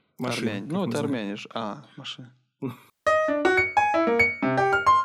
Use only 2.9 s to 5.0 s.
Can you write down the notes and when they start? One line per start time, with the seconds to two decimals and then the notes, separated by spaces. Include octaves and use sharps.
3.07 D#5
3.28 D4
3.45 F#4
3.57 C#7
3.77 G#5
3.94 E4
4.07 A#3
4.19 C#7
4.43 C3
4.57 G4
4.73 F6
4.87 C6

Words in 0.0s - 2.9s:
машины. Армяне. Ну, это армяне же. А, машины.